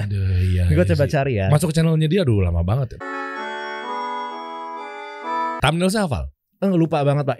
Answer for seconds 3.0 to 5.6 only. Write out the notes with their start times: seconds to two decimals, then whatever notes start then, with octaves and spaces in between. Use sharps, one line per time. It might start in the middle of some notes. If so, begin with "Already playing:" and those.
Already playing: C#4 F#4 A4
3.12 G#5
3.35 A3 D4 F#4 C#6
3.82 B3 D4 G#4
4.29 B3 E4 G#4
4.76 D4 G#4 D6
5.22 B3 E4 A4 D6